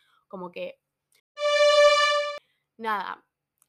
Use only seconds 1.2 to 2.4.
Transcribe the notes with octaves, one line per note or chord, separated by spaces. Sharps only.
D5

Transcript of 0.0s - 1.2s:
Como que